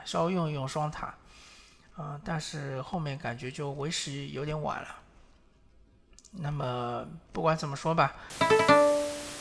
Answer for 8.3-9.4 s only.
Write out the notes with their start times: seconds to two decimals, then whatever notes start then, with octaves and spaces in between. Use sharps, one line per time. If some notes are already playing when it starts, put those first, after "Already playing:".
8.41 E4
8.50 A4
8.59 E4
8.68 D4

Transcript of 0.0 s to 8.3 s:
稍微用一用双塔，啊，但是后面感觉就为时有点晚了。那么不管怎么说吧。